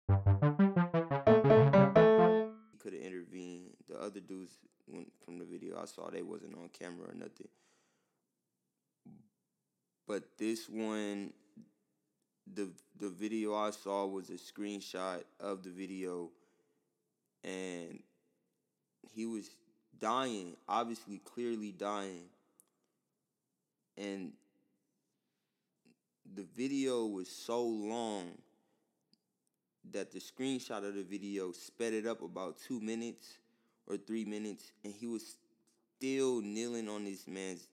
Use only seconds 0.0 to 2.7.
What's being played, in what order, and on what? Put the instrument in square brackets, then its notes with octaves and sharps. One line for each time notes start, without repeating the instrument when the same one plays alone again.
[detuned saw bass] G2
G2
D3
G3
F3
E3
C#3
[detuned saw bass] A#2 [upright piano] A3
[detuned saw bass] C#3
[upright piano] A3
[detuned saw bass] A#2
C#3
[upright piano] G3
[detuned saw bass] C#3
[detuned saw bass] E3 [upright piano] A3
[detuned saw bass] F3